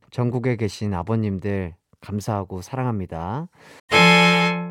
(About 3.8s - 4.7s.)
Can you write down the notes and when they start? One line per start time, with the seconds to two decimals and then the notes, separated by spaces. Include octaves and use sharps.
3.90 F3 A4 D5 G#5 C6 A#6